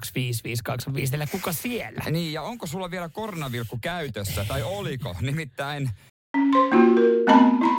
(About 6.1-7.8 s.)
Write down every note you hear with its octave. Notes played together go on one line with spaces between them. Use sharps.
C#4
C5 C6
A#3 D#4 F4 F#4
A#4
A3 B3 C4 D#5 A5 B5
E4 A#5 B5